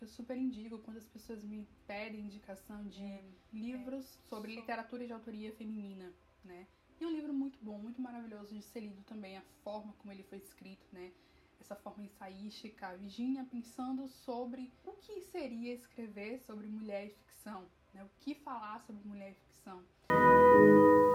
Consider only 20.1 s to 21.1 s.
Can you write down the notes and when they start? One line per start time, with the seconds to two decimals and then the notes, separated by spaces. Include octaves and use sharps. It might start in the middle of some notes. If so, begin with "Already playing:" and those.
Already playing: E1 E2 D#3 F#3 B4 D#5
20.52 G#2 D#3 G#3 D#4 G#4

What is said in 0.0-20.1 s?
eu super indico quando as pessoas me pedem indicação de é, livros é, sobre literatura de autoria feminina, né? E é um livro muito bom, muito maravilhoso de ser lido também, a forma como ele foi escrito, né? Essa forma ensaística, a Virginia pensando sobre o que seria escrever sobre mulher e ficção, né? O que falar sobre mulher e ficção.